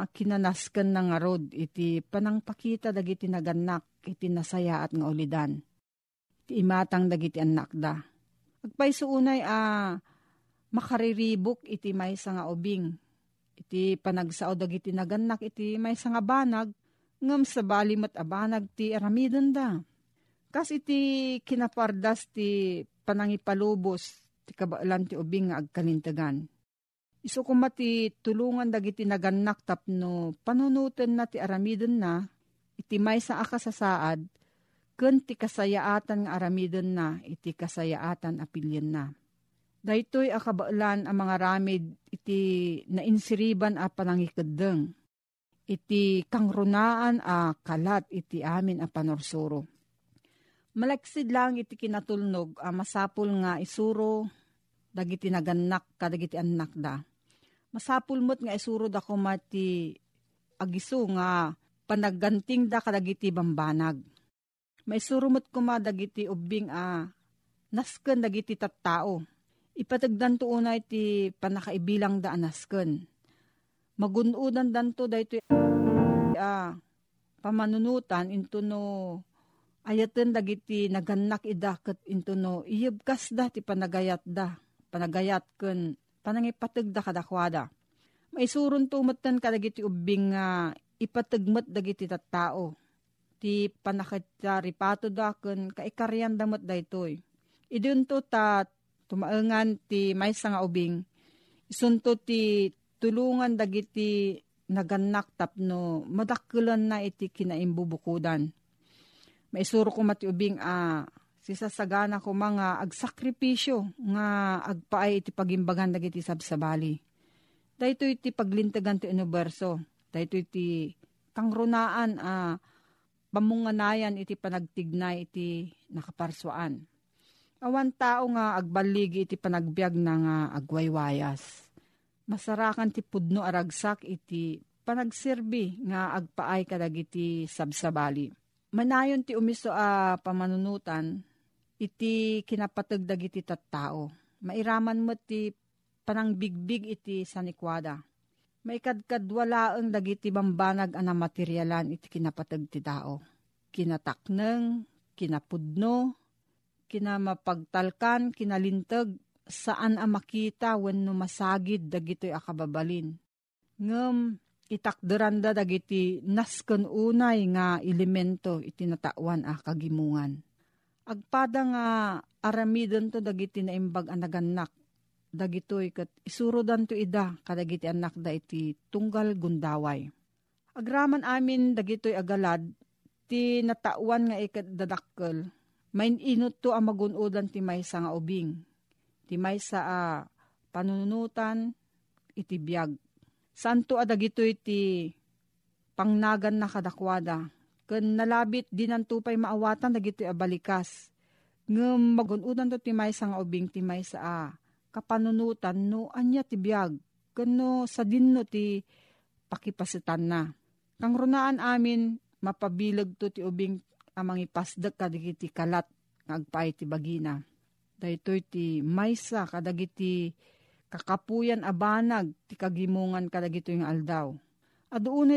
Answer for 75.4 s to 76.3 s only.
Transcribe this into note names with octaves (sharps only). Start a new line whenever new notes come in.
G2 D3 F3 A#3 D4
A3
F2 C3 E3 A#3